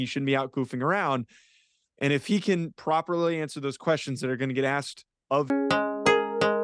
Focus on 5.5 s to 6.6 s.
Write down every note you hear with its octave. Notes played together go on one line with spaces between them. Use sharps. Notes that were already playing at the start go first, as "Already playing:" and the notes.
Already playing: C#4 G#4
G#3
G#4 A#4
G#3